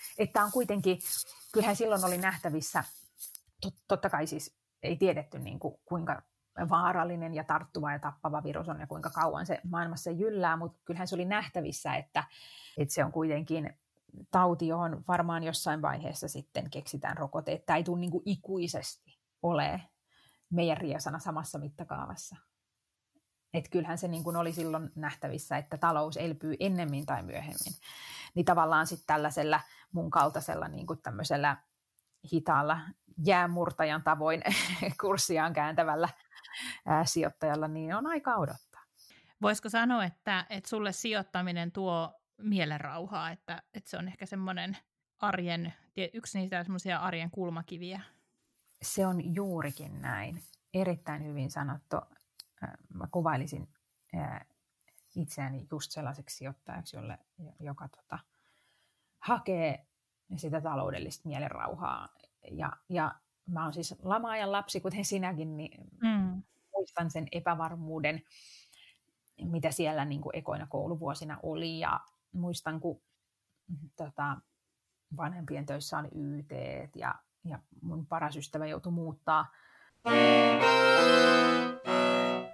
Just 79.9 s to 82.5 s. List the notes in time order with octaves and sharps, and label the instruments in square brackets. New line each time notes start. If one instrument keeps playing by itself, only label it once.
[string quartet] B2 D4 F#4 [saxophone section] A#3
[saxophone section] C3 A#4 [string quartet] C5 E6 G6
[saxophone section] E3 B3
[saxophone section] B2 E3 F#3 [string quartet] E5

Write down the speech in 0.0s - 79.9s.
Että on kuitenkin, kyllähän silloin oli nähtävissä, tot, totta kai siis ei tiedetty niin kuin, kuinka vaarallinen ja tarttuva ja tappava virus on ja kuinka kauan se maailmassa jyllää, mutta kyllähän se oli nähtävissä, että, että se on kuitenkin tauti, johon varmaan jossain vaiheessa sitten keksitään rokote, että ei tule niin kuin ikuisesti ole meidän riesana samassa mittakaavassa. Että kyllähän se niin kuin oli silloin nähtävissä, että talous elpyy ennemmin tai myöhemmin. Niin tavallaan sitten tällaisella mun kaltaisella niin kuin tämmöisellä hitaalla jäämurtajan tavoin kurssiaan kääntävällä ää, sijoittajalla, niin on aika odottaa. Voisiko sanoa, että, että sulle sijoittaminen tuo mielenrauhaa, että, että se on ehkä semmoinen arjen, yksi niistä semmoisia arjen kulmakiviä? Se on juurikin näin. Erittäin hyvin sanottu mä kuvailisin itseäni just sellaiseksi sijoittajaksi, jolle, joka tota, hakee sitä taloudellista mielenrauhaa. Ja, ja mä oon siis lama-ajan lapsi, kuten sinäkin, niin mm. muistan sen epävarmuuden, mitä siellä niin kuin ekoina kouluvuosina oli. Ja muistan, kun tota, vanhempien töissä oli YT ja, ja mun paras ystävä joutui muuttaa–